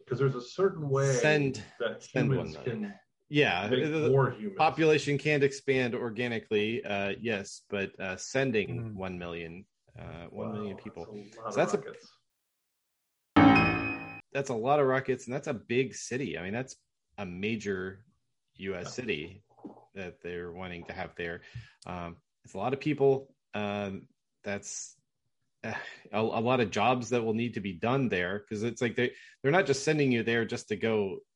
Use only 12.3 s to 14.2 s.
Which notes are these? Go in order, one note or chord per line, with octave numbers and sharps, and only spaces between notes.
A1
D#7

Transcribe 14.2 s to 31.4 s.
That's a lot of rockets and that's a big city. I mean that's a major us city that they're wanting to have there. Um it's a lot of people um that's uh, a, a lot of jobs that will need to be done there because it's like they they're not just sending you there just to go